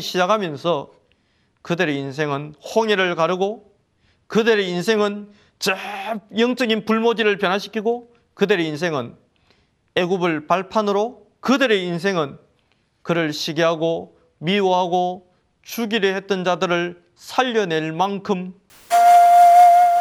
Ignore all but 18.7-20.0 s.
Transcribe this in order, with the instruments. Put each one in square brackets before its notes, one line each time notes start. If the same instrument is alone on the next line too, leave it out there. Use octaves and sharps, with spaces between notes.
[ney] F5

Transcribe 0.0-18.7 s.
시작하면서 그들의 인생은 홍해를 가르고 그들의 인생은 저 영적인 불모지를 변화시키고 그들의 인생은 애굽을 발판으로 그들의 인생은 그를 시기하고 미워하고 죽이려 했던 자들을 살려낼 만큼